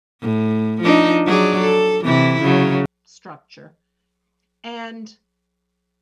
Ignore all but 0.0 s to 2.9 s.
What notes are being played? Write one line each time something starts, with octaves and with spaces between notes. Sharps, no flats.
A2
F3 D4 D#4
F#3 G#4 D5
A4
C3 E3 E4
C#3 F#3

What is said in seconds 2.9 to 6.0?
structure. And